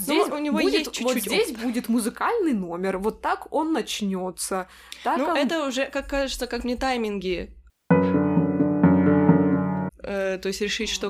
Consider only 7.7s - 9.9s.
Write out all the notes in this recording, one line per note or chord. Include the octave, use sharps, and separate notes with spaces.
F#2 B4
D3
F#2
D3
F#2
D3
F#2
D3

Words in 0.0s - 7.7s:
здесь у него будет, есть вот здесь будет музыкальный номер, вот так он начнется. Так Ну, он- это уже, как кажется, как мне тайминги,